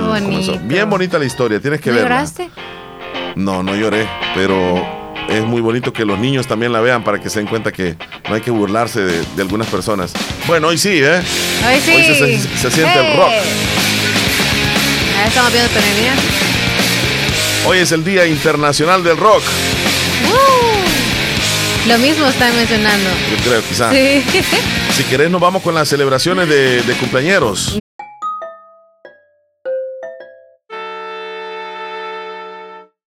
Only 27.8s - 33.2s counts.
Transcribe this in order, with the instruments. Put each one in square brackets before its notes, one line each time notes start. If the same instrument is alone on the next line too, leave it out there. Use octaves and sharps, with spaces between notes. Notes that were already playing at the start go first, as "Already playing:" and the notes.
[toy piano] G#5
D#6
E5
D5
C5
E5
D5
[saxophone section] F#3 D#4 A4